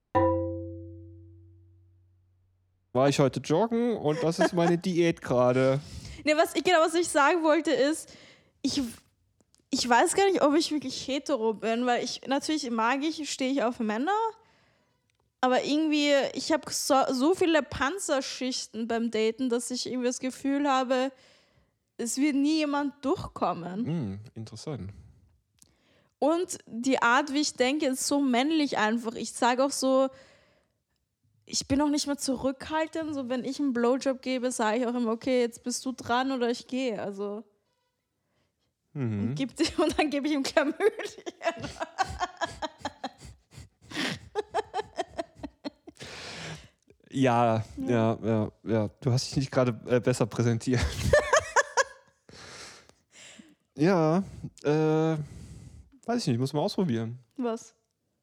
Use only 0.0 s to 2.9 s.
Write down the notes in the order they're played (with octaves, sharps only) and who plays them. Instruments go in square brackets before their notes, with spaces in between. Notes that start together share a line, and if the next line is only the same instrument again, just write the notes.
[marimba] F#2 C5 B5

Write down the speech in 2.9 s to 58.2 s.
war ich heute joggen und das ist meine Diät gerade. Nee, was ich, genau, was ich sagen wollte ist, ich, ich weiß gar nicht, ob ich wirklich hetero bin, weil ich natürlich mag ich, stehe ich auf Männer, aber irgendwie, ich habe so, so viele Panzerschichten beim Daten, dass ich irgendwie das Gefühl habe, es wird nie jemand durchkommen. Hm, interessant. Und die Art, wie ich denke, ist so männlich einfach. Ich sage auch so, ich bin auch nicht mehr zurückhaltend. So, wenn ich einen Blowjob gebe, sage ich auch immer, okay, jetzt bist du dran oder ich gehe. Also. Und, gib, und dann gebe ich ihm Klamydien. Ja, ja, ja, ja. Du hast dich nicht gerade äh, besser präsentiert. ja, äh, weiß ich nicht, muss mal ausprobieren. Was?